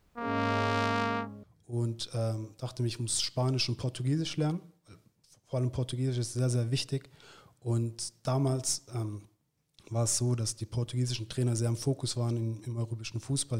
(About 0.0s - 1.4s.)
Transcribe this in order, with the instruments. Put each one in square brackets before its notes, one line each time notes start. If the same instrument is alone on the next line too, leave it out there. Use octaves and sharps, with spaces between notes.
[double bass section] G#2 G#3 C#4 [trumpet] A#3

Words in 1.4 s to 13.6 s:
Und ähm, dachte mir, ich muss Spanisch und Portugiesisch lernen. Vor allem Portugiesisch ist sehr, sehr wichtig. Und damals ähm, war es so, dass die portugiesischen Trainer sehr im Fokus waren im, im europäischen Fußball.